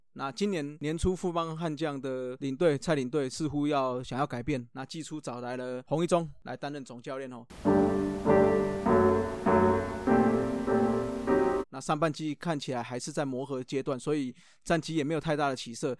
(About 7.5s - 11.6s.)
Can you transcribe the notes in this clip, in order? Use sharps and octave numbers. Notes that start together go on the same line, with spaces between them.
G2 D3 A3 D4 G4
G2 D3 A3 D4 G4
F#2 F#3 A3
F#2 F#3 A3
A#2 A3 C4 G4
A#2 A3 C4 G4
F#3 C4 D#4 G4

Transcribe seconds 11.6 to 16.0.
那上半季看起来还是在磨合阶段，所以战绩也没有太大的起色。